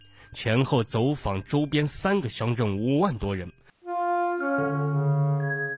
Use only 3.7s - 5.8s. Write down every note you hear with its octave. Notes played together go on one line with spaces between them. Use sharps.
F4
C#4 F6
D3
C#3
G#6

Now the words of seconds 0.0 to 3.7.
前后走访周边三个乡镇五万多人，